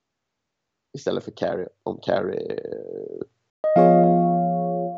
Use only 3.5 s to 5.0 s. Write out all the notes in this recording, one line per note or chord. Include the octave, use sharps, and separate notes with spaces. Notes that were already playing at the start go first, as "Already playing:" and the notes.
D#5
F3 B3 F4 G#4 C#5 F5
F5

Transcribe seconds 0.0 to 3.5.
istället för Carey, om Carey eh,